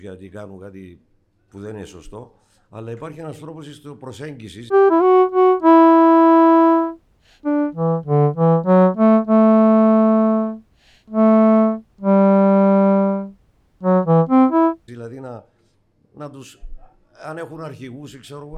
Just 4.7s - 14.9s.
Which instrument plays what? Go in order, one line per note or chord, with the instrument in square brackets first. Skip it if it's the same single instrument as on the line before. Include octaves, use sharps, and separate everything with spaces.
[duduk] G4
E4
F#4
F#4
E4
D4
E3
D3
E3
F#3
A3
A3
A3
G3
F#3
E3
C4
E4